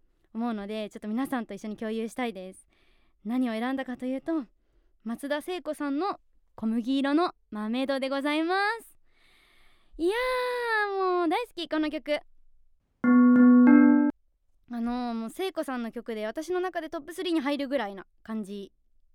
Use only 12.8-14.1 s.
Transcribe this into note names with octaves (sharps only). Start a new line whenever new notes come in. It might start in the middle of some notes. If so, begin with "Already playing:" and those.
B3
B3
D4